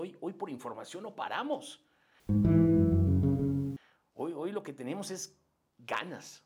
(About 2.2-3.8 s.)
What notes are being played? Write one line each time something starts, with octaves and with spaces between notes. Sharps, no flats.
G#2
G#2 E3
G#2
F#2
F#2
C#3
C#3
C#3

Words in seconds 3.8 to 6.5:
Hoy, hoy lo que tenemos es ganas.